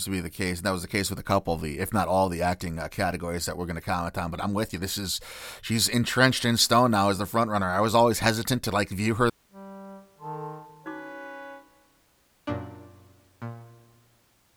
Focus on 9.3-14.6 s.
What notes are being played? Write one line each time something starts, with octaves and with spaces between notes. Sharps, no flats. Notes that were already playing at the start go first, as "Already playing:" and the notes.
G3
D#3 A4 A5 C6
C#4 D#4 F#4 B4 D6
F#2 A#2 D4
A#2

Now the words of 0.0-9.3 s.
to be the case. And that was the case with a couple of the, if not all, the acting uh, categories that we're going to comment on. But I'm with you. This is, she's entrenched in stone now as the front runner. I was always hesitant to like view her